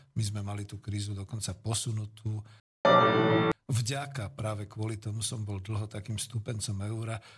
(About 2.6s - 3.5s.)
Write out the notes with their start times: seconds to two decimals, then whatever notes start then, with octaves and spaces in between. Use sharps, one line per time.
2.85 B1 D5
3.01 A2
3.14 E3
3.30 A2